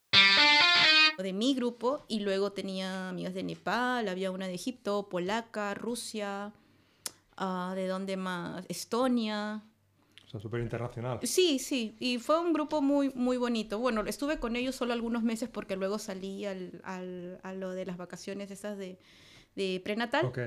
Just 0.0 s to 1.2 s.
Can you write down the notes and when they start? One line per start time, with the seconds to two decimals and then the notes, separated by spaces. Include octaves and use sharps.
0.15 G3
0.38 D4
0.61 F4
0.75 D4
0.84 D#4